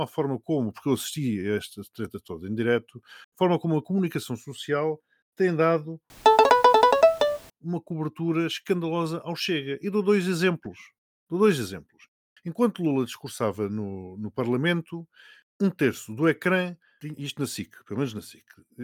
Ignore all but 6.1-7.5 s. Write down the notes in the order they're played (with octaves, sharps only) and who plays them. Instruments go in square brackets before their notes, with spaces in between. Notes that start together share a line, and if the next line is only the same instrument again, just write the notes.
[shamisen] A4
A4
C#5
B4
B4
A4
B4
C#5
E5
D5